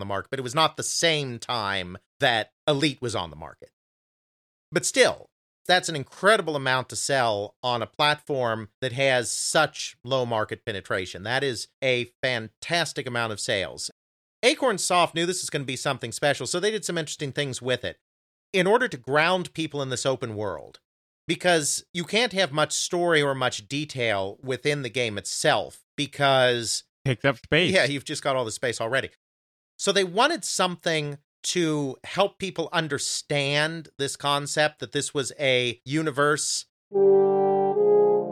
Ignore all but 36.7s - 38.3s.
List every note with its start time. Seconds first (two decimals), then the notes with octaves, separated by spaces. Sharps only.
36.94 D3 G3 G4
37.74 D3 F3 G#3 G#4